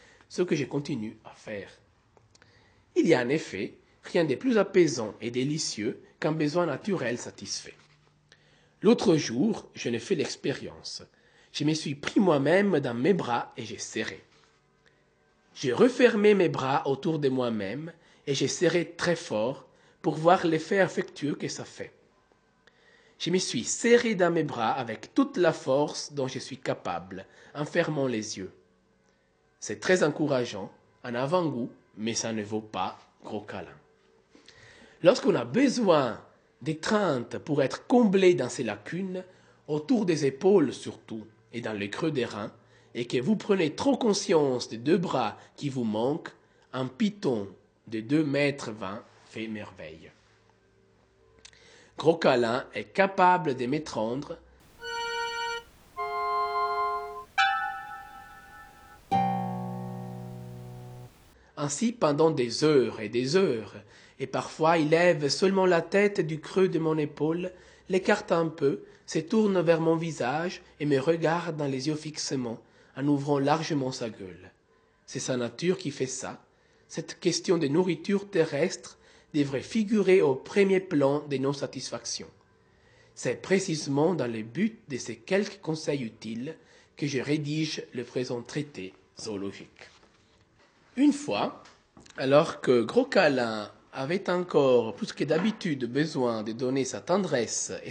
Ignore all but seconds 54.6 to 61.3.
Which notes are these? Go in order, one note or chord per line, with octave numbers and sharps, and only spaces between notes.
A#4 F#6
G#4 F5 C6
G5 G#5 E6 F#6 A6
B2 F#3 G5